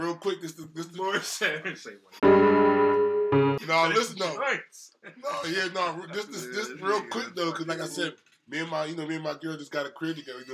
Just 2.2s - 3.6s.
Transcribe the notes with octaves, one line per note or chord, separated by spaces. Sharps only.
G2 G3 G#3 G#4
C#3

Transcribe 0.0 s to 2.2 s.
Real quick, this the this the, More said, say one.